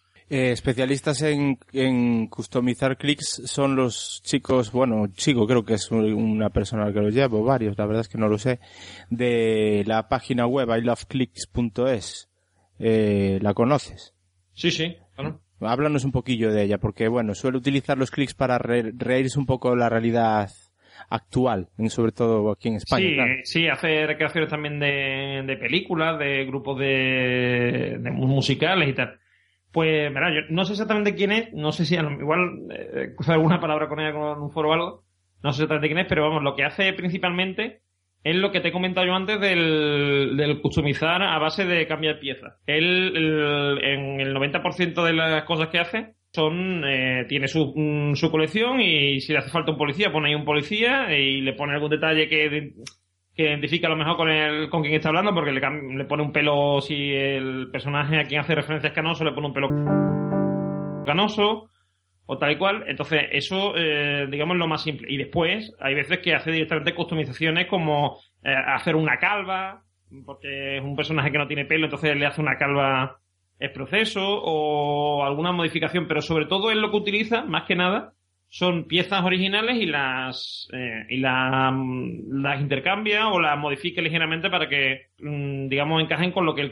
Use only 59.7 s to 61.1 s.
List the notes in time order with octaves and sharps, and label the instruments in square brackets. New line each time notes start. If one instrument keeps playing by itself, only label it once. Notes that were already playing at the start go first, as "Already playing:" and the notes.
Already playing: [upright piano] D3
G3 D4
D3
G3 D4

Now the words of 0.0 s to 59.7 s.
Eh, especialistas en, en customizar clics son los chicos, bueno, chico, creo que es un- una persona que lo llevo, varios, la verdad es que no lo sé, de la página web iloveclicks.es. Eh, ¿La conoces? Sí, sí, claro. Háblanos un poquillo de ella, porque bueno, suele utilizar los clics para re- reírse un poco la realidad actual, sobre todo aquí en España. sí, claro. sí, hace recreaciones también de, de películas, de grupos de, de musicales y tal. Pues, verá, yo no sé exactamente quién es, no sé si igual eh, alguna palabra con ella con un foro o algo, no sé exactamente quién es, pero vamos, lo que hace principalmente es lo que te he comentado yo antes del, del customizar a base de cambiar piezas. Él, el- en el 90% de las cosas que hace, son, eh, tiene su, mm, su colección y si le hace falta un policía, pone ahí un policía y le pone algún detalle que, que identifica a lo mejor con el, con quien está hablando porque le, le pone un pelo, si el personaje a quien hace referencia es canoso, le pone un pelo